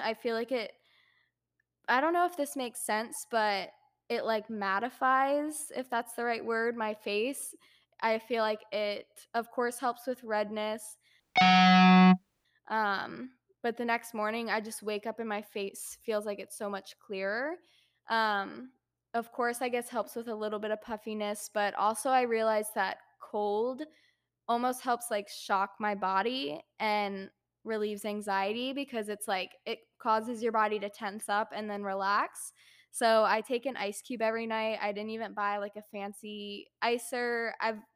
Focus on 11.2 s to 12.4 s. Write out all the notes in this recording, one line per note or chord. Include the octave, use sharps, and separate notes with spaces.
F#3 F#5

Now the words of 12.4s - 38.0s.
Um, but the next morning I just wake up and my face feels like it's so much clearer. Um, of course, I guess helps with a little bit of puffiness, but also I realized that cold almost helps like shock my body and relieves anxiety because it's like it causes your body to tense up and then relax. So I take an ice cube every night. I didn't even buy like a fancy icer. I've